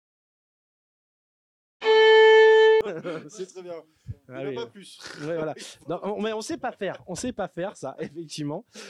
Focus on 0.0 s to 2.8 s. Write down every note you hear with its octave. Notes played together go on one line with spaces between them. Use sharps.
A4